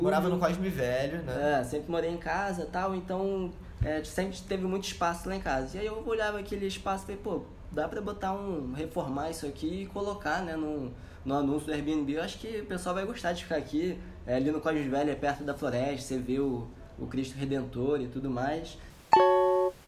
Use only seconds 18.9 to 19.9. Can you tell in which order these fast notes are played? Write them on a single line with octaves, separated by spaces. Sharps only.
A5 F#4 C#5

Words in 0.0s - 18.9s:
Morava no Cosme Velho, né? É, sempre morei em casa tal, então é, sempre teve muito espaço lá em casa. E aí eu olhava aquele espaço e falei, pô, dá pra botar um. reformar isso aqui e colocar, né, no, no anúncio do Airbnb. Eu acho que o pessoal vai gostar de ficar aqui. É, ali no Cosme Velho, é perto da floresta, você vê o, o Cristo Redentor e tudo mais.